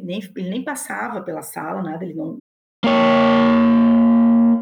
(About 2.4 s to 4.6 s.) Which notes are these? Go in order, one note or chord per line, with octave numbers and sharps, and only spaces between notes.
A#3 C#5